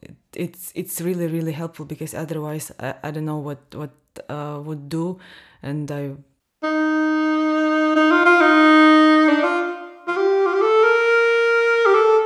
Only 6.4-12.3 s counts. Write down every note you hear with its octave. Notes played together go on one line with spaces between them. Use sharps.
D#4
D#4
F4
F4
D#4
D4
F4
F4
G4
F4
G4
A4
A#4
G4
A4